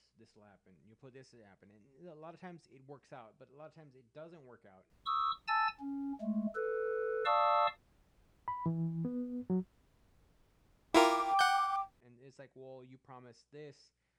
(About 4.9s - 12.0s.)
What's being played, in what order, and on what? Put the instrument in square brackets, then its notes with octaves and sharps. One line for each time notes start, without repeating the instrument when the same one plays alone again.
[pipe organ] C#6 D#6 E6
G#5 A5 E6 A6
C#4
G#3 A3
A4 B4
D5 F5 A5 C#6 D#6 E6
[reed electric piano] B5
E3
B3
F#3
[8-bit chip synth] E4 F4 A#4 [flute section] G5 D6
[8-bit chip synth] F#5 G6